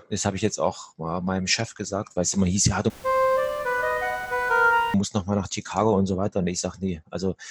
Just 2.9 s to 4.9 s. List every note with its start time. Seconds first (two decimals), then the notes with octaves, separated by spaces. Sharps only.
3.05 C5
3.37 D5
3.65 B4
3.82 D#5
4.02 F#5
4.31 B4
4.50 A#4
4.72 A#5